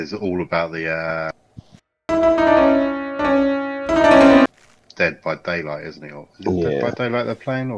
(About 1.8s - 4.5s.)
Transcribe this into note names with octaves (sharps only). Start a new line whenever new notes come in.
E4
E4
D#4
D4
C#4
D4
C#4
E4
D#4
D4
C#4
C4
B3